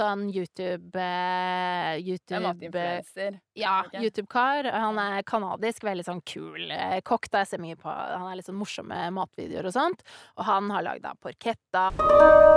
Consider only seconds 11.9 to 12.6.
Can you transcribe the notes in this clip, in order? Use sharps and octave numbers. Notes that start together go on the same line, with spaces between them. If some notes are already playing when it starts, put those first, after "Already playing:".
D#5
D5
D#4